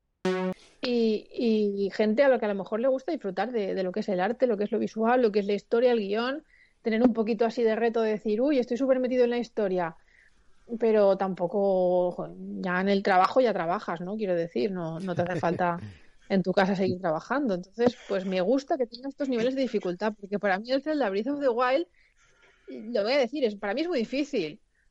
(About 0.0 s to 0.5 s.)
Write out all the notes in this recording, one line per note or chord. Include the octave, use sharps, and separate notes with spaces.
F#3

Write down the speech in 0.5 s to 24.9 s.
Y, gente a lo que a lo mejor le gusta disfrutar de, lo que es el arte, lo que es lo visual, lo que es la historia, el guion, tener un poquito así de reto de decir, uy, estoy súper metido en la historia, pero tampoco, ya en el trabajo ya trabajas, ¿no? Quiero decir, no, no te hace falta en tu casa seguir trabajando. Entonces, pues me gusta que tenga estos niveles de dificultad, porque para mí el Zelda Breath of the Wild lo voy a decir, es, para mí es muy difícil.